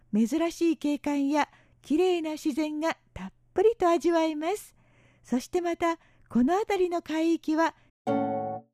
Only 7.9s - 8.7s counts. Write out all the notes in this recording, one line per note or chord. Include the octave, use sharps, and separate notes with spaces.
D#2 A2 C#4 A4 F#5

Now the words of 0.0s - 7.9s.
珍しい景観や綺麗な自然がたっぷりと味わえます。そしてまたこの辺りの海域は